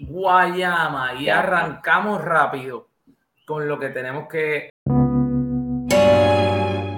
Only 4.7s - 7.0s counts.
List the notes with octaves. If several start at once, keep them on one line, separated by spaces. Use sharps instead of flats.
C#2 B3
G2 A#2 F#3 G3 G#5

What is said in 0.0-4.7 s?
Guayama. Y arrancamos rápido con lo que tenemos que